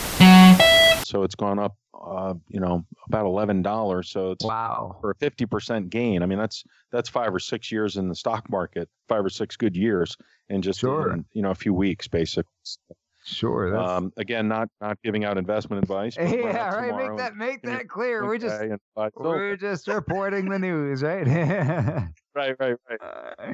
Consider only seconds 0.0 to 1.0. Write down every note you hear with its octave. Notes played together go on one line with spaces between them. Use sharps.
F#3
E5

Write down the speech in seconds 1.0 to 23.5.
So it's gone up, uh, you know, about eleven dollars. So it's Wow. for a 50 percent gain. I mean, that's that's five or six years in the stock market, five or six good years, in just Sure. in, you know a few weeks, basically. Sure. That's, Um, again, not not giving out investment advice. but yeah, right. tomorrow Make that make that clear. We're just okay, and buy silver. we're just reporting the news, right? right, right, right.